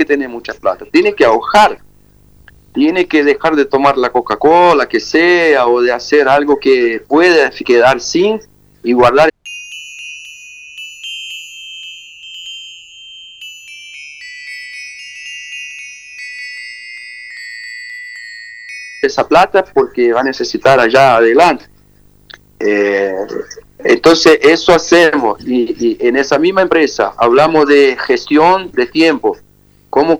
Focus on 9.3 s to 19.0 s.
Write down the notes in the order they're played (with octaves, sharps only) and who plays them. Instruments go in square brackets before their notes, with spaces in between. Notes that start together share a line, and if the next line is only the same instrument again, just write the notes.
[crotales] D#7 F7
E7 F#7
D#7 F7
E7 F#7
E7 F#7
F7 G7
E7 F#7
E7 F#7
G7
F#7
F7 G7
E7 F#7
D7 E7
C#7 D#7
B6
B6 C#7
C#7 D#7
D#7 F7
E7
D#7 F7
D#7 F7
E7
C#7 D#7
B6 C#7
B6 C#7
C7
C7
A#6
B6
B6
B6
A#6
C#7 D#7